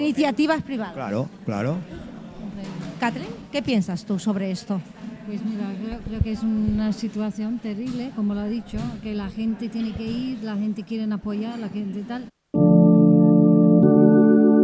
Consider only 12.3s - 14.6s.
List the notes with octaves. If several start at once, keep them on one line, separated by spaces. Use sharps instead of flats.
D3 F3 A3 D4
A3 D4 F#4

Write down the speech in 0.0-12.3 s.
iniciativas privadas. Claro, claro. Kathleen, ¿qué piensas tú sobre esto? Pues mira, creo, creo que es una situación terrible, como lo ha dicho, que la gente tiene que ir, la gente quiere apoyar, la gente tal.